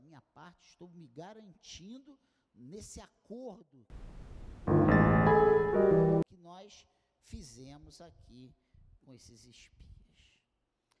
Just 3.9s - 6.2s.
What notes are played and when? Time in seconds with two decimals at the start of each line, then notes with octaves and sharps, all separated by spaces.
4.67 G1 D2 D#3 F4
4.88 A1 G#3 A6
5.26 G#4 A4 G#5 B5
5.73 G3 F#4 A#4 D#5
5.91 E3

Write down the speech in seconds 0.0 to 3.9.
minha parte, estou me garantindo nesse acordo